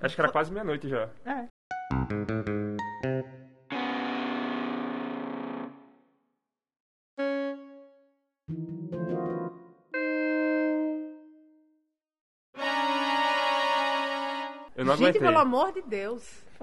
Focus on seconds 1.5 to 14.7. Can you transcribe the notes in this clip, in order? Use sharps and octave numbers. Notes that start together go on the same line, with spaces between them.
F#5
C2
G#2
A2
G#2
A#5
C3
C#3 B3
C#4
D#3 E3 D#4
F#3
D3 E3 F3 A3 F4 C5
B3 C#4 F4 F#4 A#4 D#5
F4 B4
D#4 C5
C#4 D4 D#5 G#5 A#5 B5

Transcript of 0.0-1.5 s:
Acho que era quase meia-noite já. É.